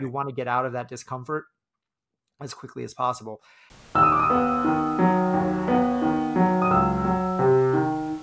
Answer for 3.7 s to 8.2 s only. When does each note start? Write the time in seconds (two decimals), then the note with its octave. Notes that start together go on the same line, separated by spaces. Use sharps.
3.95 D#2 E6
4.03 D#6
4.12 D6
4.19 D#6
4.30 B3
4.64 D#3
4.99 F#3
5.34 D#2
5.68 B3
6.02 D#3
6.36 F#3
6.62 D#6
6.70 C#2 E6
7.05 F#3
7.39 C3
7.73 D#3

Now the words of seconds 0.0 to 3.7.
you want to get out of that discomfort as quickly as possible.